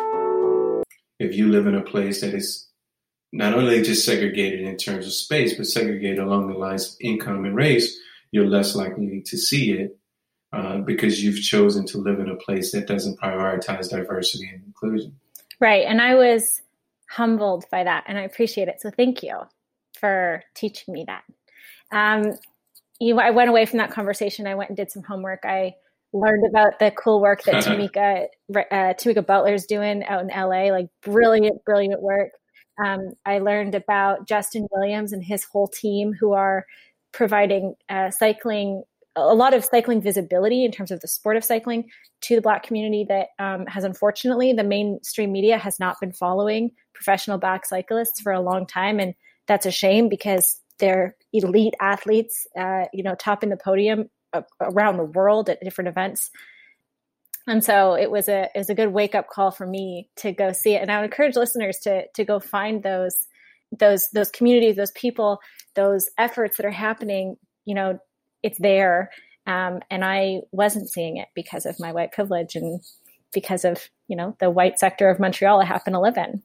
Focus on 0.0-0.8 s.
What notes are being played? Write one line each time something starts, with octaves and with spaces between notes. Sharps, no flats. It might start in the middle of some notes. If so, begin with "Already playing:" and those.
Already playing: A4
F#2 C#3 F#3
A2 E3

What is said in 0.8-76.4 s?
if you live in a place that is not only just segregated in terms of space, but segregated along the lines of income and race, you're less likely to see it uh, because you've chosen to live in a place that doesn't prioritize diversity and inclusion. Right. And I was humbled by that and I appreciate it. So thank you for teaching me that. Um, you, I went away from that conversation. I went and did some homework. I learned about the cool work that Tamika uh, Tamika Butler's doing out in LA. Like brilliant, brilliant work. Um, I learned about Justin Williams and his whole team who are providing uh, cycling a lot of cycling visibility in terms of the sport of cycling to the black community that um, has unfortunately the mainstream media has not been following professional black cyclists for a long time. And that's a shame because they're elite athletes uh, you know topping the podium around the world at different events and so it was a it was a good wake up call for me to go see it and i would encourage listeners to to go find those those those communities those people those efforts that are happening you know it's there. Um, and I wasn't seeing it because of my white privilege and because of, you know, the white sector of Montreal I happen to live in.